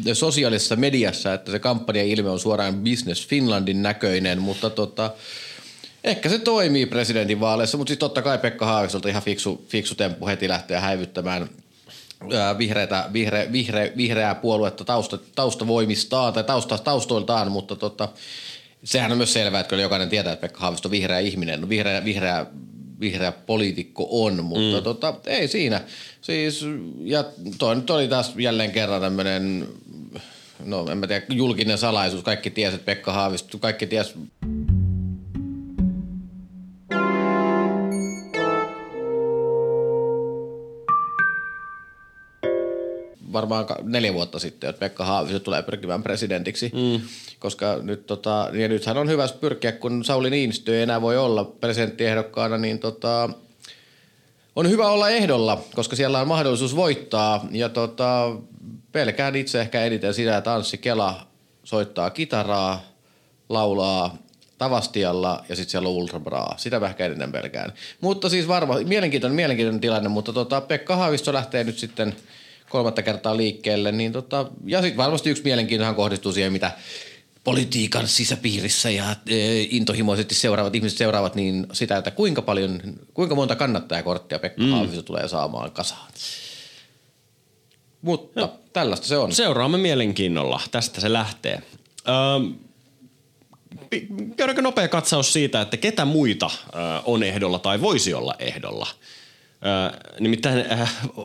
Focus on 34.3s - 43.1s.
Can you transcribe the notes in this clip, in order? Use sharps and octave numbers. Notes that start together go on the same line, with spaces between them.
D2
F#2
C#4
F#3
E3 F#3 G3 C#4 F4
C#7
G#2 D#3 E3 A4
C3 A#4
D6
G6
F4 G4 C5 D5 D#5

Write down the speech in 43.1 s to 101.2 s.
varmaan neljä vuotta sitten, että Pekka Haavisto tulee pyrkimään presidentiksi. Mm. Koska nyt, tota, ja nythän on hyvä pyrkiä, kun Sauli Niinistö ei enää voi olla presidenttiehdokkaana, niin tota, on hyvä olla ehdolla, koska siellä on mahdollisuus voittaa. Ja tota, pelkään itse ehkä eniten sitä, että Anssi Kela soittaa kitaraa, laulaa Tavastialla ja sitten siellä on Ultra Bra. Sitä mä ehkä eniten pelkään. Mutta siis varmaan mielenkiintoinen, mielenkiintoinen tilanne, mutta tota, Pekka Haavisto lähtee nyt sitten kolmatta kertaa liikkeelle. Niin tota, ja sitten varmasti yksi mielenkiintoinen kohdistuu siihen, mitä politiikan sisäpiirissä ja e, intohimoisesti seuraavat ihmiset seuraavat, niin sitä, että kuinka paljon, kuinka monta kannattajakorttia Pekka mm. Haavisto tulee saamaan kasaan. Mutta no. tällaista se on. Seuraamme mielenkiinnolla. Tästä se lähtee. Öm, käydäänkö nopea katsaus siitä, että ketä muita on ehdolla tai voisi olla ehdolla? Nimittäin äh,